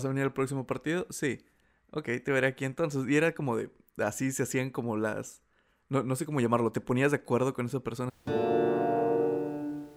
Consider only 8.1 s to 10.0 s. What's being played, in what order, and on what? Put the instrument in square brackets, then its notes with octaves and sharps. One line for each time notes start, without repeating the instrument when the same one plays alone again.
[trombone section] B1 F#2 A#2 [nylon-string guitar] D3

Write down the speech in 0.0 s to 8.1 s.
a venir al próximo partido? Sí. Ok, te veré aquí entonces. Y era como de, así se hacían como las... No, no sé cómo llamarlo, te ponías de acuerdo con esa persona,